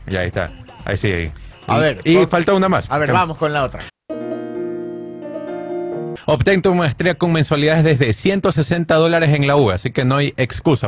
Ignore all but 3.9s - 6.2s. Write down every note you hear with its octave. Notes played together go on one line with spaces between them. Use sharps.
B2 A#3 D#4
F4
D#4
F3 F4
D4
D#4
F3 F4
F3 F4
D#3 A#3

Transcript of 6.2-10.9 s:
Obtén tu maestría con mensualidades desde 160 dólares en la UBA, así que no hay excusa.